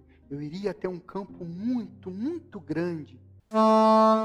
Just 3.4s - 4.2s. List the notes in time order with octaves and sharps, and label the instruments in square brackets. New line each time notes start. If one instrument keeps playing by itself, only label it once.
[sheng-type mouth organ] A3